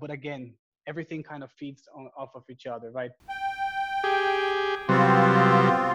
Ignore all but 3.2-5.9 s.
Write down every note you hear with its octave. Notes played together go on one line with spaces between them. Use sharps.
G5
G4 G#4
C3 F#3 G3 B3 C4 F4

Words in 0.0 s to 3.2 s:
But again, everything kind of feeds on, off of each other, right?